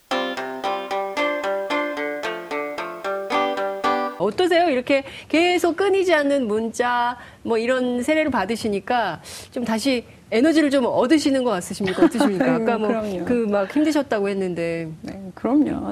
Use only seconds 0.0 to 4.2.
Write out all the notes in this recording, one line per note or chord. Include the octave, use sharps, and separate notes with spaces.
G3 C4 F4
C3
G3 C4 F4
G3
D4 F4 C5
G3
D4 F4 C5
D3
F3 A3
D3
F3 A3
G3
B3 D4 G4
G3
B3 D4 G4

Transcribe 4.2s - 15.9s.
어떠세요? 이렇게 계속 끊이지 않는 문자, 뭐 이런 세례를 받으시니까 좀 다시 에너지를 좀 얻으시는 것 같으십니까? 어떠십니까? 아까 뭐 그 막 힘드셨다고 했는데. 네, 그럼요.